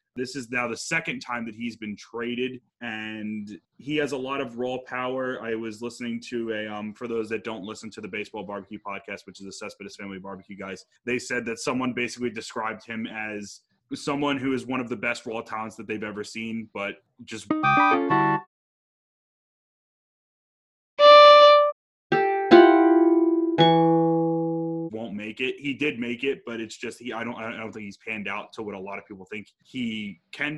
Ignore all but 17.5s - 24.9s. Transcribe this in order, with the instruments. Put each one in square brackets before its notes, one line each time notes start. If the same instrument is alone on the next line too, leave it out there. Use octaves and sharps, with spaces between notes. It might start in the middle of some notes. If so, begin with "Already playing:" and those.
[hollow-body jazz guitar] D#4
[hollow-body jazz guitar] C#2 [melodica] G5 D6 D#6
[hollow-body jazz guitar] D4 B5
C#4 F4 A4
[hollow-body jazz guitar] D3 G3 E4 [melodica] F#4 A5
[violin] D5
[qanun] G4 A4
E4 F4 G4 F#5
E3 C#6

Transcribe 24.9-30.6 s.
won't make it. He did make it, but it's just he. I don't. I don't think he's panned out to what a lot of people think he can